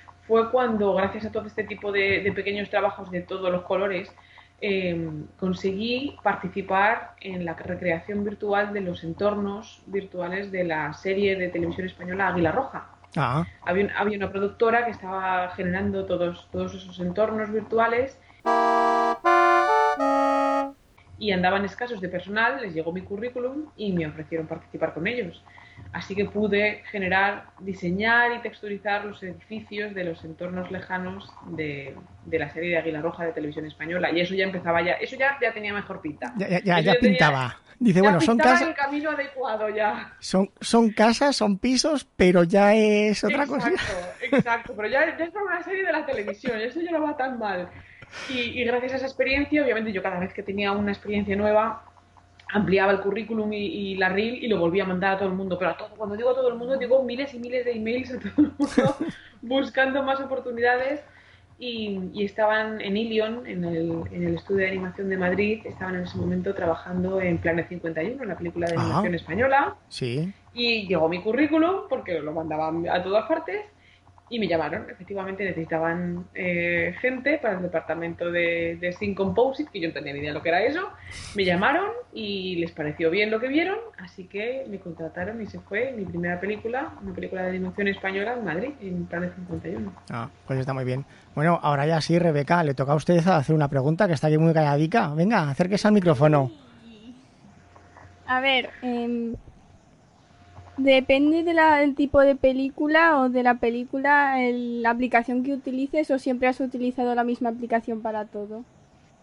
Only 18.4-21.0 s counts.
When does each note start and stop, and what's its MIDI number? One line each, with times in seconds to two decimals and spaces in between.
18.46 19.12 58
18.46 19.12 64
18.46 19.12 67
19.25 19.61 65
19.25 19.93 74
19.25 19.93 78
19.68 19.89 69
19.99 20.66 61
19.99 20.60 75
19.99 20.60 76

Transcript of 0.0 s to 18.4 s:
fue cuando, gracias a todo este tipo de pequeños trabajos de todos los colores, Em, conseguí participar en la recreación virtual de los entornos virtuales de la serie de televisión española Águila Roja. Ah. Había, había, una productora que estaba generando todos, todos esos entornos virtuales